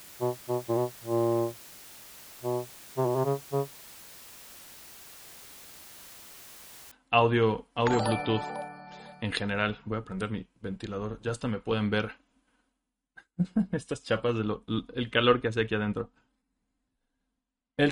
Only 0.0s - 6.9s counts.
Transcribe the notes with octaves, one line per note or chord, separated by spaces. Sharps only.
B2
B2
A#2
B2
A#2
B2
C3
B2
C3
C#3
C#3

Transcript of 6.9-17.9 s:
Audio, audio Bluetooth en general. Voy a prender mi ventilador. Ya hasta me pueden ver estas chapas del calor que hace aquí adentro. El